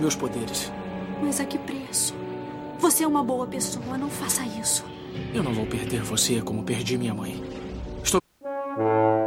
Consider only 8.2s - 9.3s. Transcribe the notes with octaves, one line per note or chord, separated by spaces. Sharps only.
C#4
A2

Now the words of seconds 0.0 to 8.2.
meus poderes. Mas a que preço? Você é uma boa pessoa, não faça isso. Eu não vou perder você como perdi minha mãe. Estou